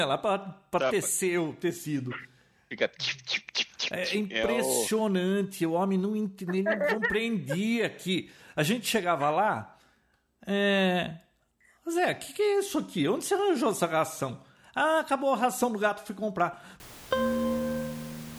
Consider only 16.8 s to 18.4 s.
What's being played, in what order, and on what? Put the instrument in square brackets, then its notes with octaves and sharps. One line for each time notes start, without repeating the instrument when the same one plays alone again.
[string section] D#2 [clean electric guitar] C5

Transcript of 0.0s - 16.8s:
lá para tá. tecer o tecido. Fica. É impressionante. O homem não, ele não compreendia que a gente chegava lá. É... Zé, o que, que é isso aqui? Onde você arranjou essa ração? Ah, acabou a ração do gato, fui comprar.